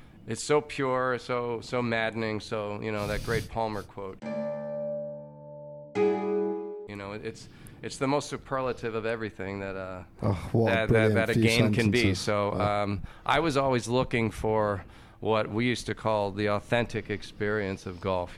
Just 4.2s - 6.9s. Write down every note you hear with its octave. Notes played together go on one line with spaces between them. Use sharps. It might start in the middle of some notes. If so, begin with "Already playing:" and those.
D2 D5
G3 E4 F#4 G#4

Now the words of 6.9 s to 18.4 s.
You know, it's it's the most superlative of everything that uh, Oh, that, that, that a game can be. So Yeah. um, I was always looking for what we used to call the authentic experience of golf.